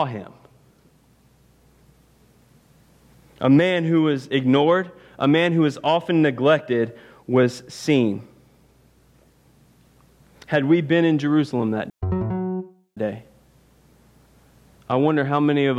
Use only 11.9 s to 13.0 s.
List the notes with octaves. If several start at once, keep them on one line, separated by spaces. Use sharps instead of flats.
F#2
F#3
A2
F#3